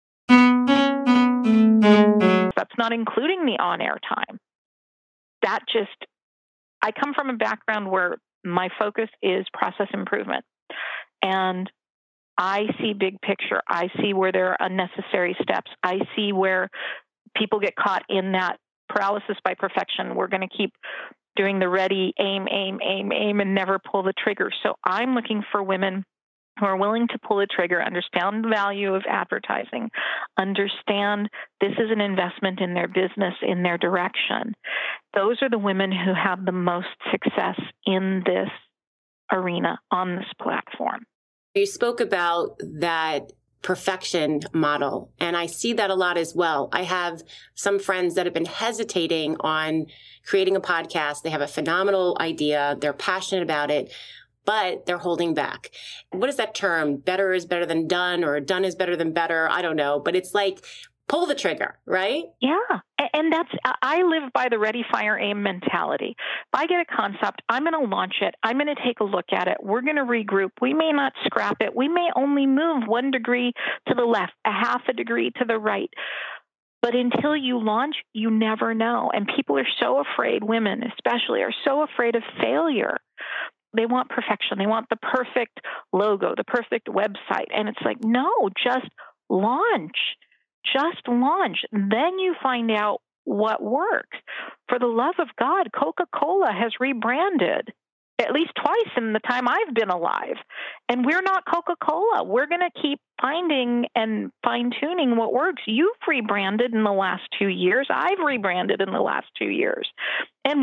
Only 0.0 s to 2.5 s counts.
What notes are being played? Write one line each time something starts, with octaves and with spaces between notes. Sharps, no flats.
B3
C#4
B3
A3
G#3
F#3